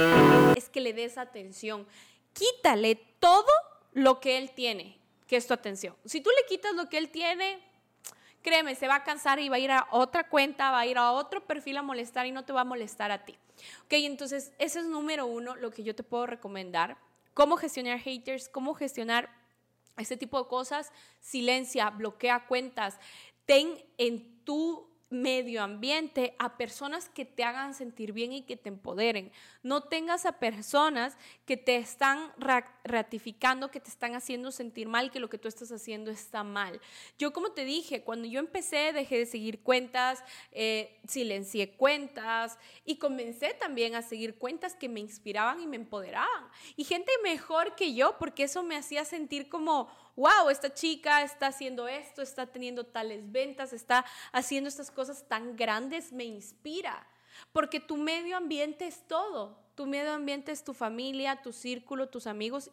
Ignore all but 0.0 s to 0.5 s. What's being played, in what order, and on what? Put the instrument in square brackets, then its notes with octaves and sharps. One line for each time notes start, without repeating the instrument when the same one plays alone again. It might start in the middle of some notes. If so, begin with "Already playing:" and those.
Already playing: [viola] E3
[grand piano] D3 F#3 B3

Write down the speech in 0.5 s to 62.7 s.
es que le des atención. Quítale todo lo que él tiene, que es tu atención. Si tú le quitas lo que él tiene, créeme, se va a cansar y va a ir a otra cuenta, va a ir a otro perfil a molestar y no te va a molestar a ti. Ok, entonces ese es número uno, lo que yo te puedo recomendar. Cómo gestionar haters, cómo gestionar este tipo de cosas. Silencia, bloquea cuentas. Ten en tu medio ambiente a personas que te hagan sentir bien y que te empoderen. No tengas a personas que te están ratificando, que te están haciendo sentir mal, que lo que tú estás haciendo está mal. Yo como te dije, cuando yo empecé dejé de seguir cuentas, eh, silencié cuentas y comencé también a seguir cuentas que me inspiraban y me empoderaban. Y gente mejor que yo, porque eso me hacía sentir como wow, esta chica está haciendo esto, está teniendo tales ventas, está haciendo estas cosas tan grandes, me inspira. Porque tu medio ambiente es todo. Tu medio ambiente es tu familia, tu círculo, tus amigos